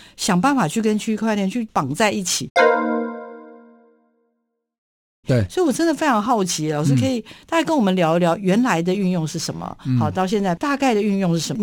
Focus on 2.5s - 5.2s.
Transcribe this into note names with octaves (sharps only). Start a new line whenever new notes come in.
A#3 D#4 B4 C5 F5